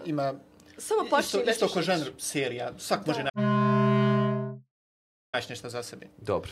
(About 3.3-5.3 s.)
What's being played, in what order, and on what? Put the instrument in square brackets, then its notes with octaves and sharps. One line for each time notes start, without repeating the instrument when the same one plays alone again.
[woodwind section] C3 G#3